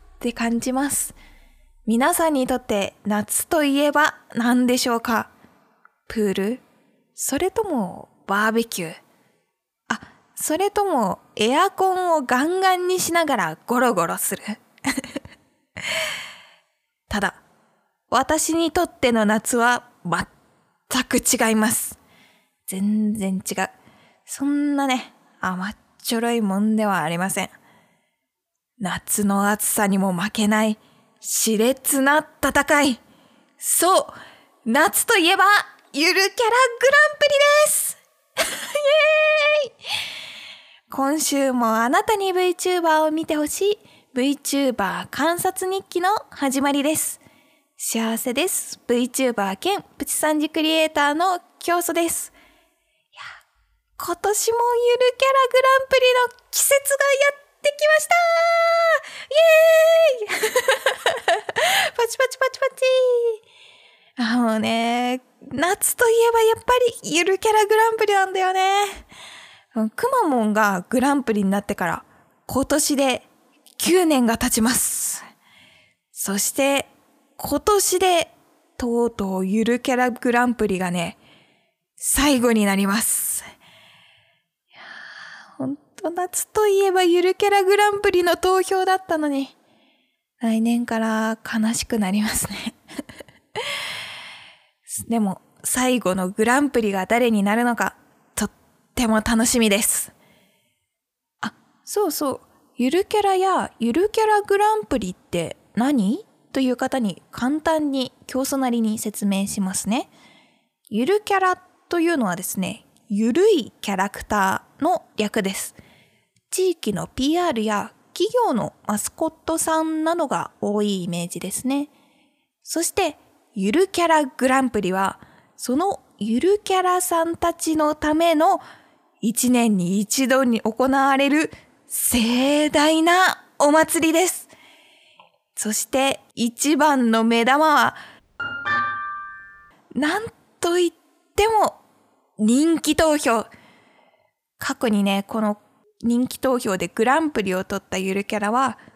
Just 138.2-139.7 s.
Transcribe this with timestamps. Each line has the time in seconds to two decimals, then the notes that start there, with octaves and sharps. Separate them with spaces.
138.40 F6
138.65 D6 G6 A6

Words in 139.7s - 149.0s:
なんといっても人気投票。過去にね、この人気投票でグランプリを取ったゆるキャラは、